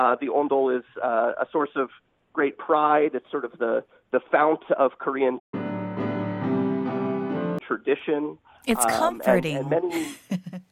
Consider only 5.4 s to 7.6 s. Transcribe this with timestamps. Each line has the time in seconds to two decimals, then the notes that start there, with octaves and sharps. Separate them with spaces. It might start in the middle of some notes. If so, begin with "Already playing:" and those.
5.53 A2 F#3 B3 D4
5.97 A2 F#3 B3 D4
6.41 C3 E3 G3 B3
6.85 C3 E3 G3 B3
7.30 F3 A3 D4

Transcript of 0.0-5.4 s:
uh, the ondol is uh, a source of great pride. It's sort of the, the fount of Korean